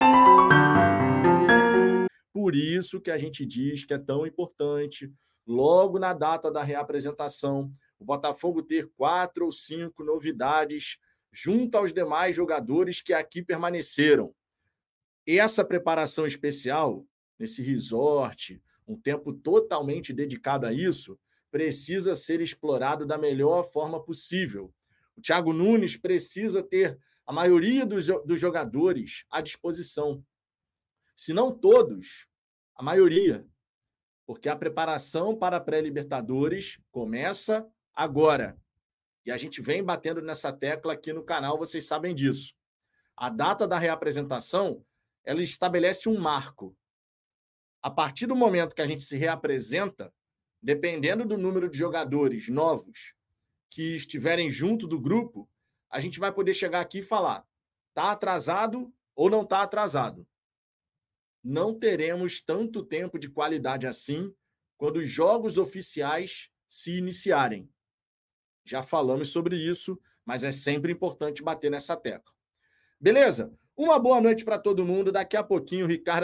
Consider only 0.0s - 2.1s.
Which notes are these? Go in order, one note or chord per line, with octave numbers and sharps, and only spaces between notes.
C4 A5
B5
F#3 B5
C#6
D3 G6
G2
C3
F3
A#3 G#6
F#3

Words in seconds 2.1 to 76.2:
Por isso que a gente diz que é tão importante, logo na data da reapresentação, o Botafogo ter quatro ou cinco novidades junto aos demais jogadores que aqui permaneceram. Essa preparação especial, nesse resort, um tempo totalmente dedicado a isso, precisa ser explorado da melhor forma possível. O Thiago Nunes precisa ter a maioria dos, dos jogadores à disposição. Se não todos, a maioria. Porque a preparação para a pré-Libertadores começa agora. E a gente vem batendo nessa tecla aqui no canal, vocês sabem disso. A data da reapresentação, ela estabelece um marco. A partir do momento que a gente se reapresenta, dependendo do número de jogadores novos que estiverem junto do grupo, a gente vai poder chegar aqui e falar: tá atrasado ou não tá atrasado. Não teremos tanto tempo de qualidade assim quando os jogos oficiais se iniciarem. Já falamos sobre isso, mas é sempre importante bater nessa tecla. Beleza? Uma boa noite para todo mundo. Daqui a pouquinho o Ricardo